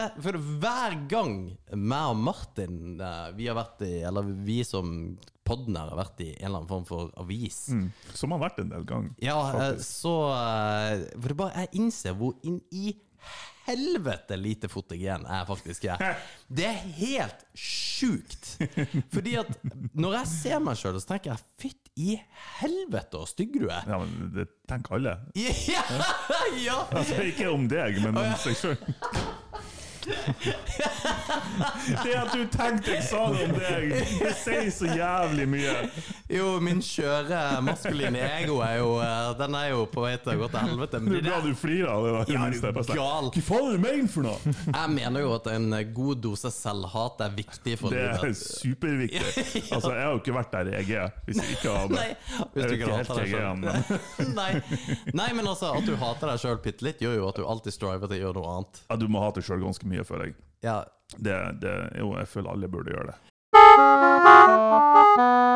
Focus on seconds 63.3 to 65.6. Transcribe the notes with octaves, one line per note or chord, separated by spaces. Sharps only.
G#4 A4
C#4
F4
F#4 G#4
A3
D4
G#4
B3